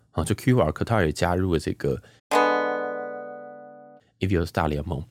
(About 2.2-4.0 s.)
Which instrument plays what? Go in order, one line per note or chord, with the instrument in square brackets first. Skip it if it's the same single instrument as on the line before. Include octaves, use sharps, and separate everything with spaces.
[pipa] D3 G#3 B3